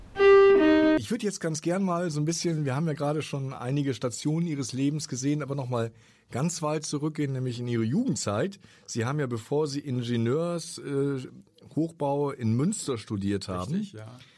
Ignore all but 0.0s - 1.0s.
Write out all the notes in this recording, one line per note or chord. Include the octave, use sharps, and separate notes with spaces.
G4
D#4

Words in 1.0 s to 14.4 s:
Ich würde jetzt ganz gern mal so ein bisschen, wir haben ja gerade schon einige Stationen Ihres Lebens gesehen, aber noch mal ganz weit zurückgehen, nämlich in Ihre Jugendzeit. Sie haben ja, bevor Sie Ingenieurs äh, in Münster studiert haben, Richtig, ja.